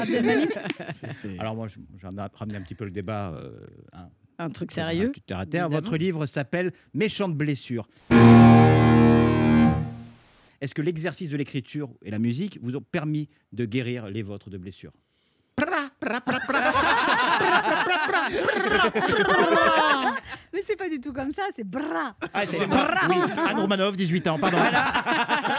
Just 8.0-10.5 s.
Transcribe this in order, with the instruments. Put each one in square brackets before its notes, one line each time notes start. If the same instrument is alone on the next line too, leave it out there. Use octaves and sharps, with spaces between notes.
[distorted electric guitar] D#2 [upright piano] A#2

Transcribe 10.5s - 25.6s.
Est-ce que l'exercice de l'écriture et la musique vous ont permis de guérir les vôtres de blessures? Mais c'est pas du tout comme ça, c'est bras. Ah, c'est oui, Anne Romanov, 18 ans, pardon.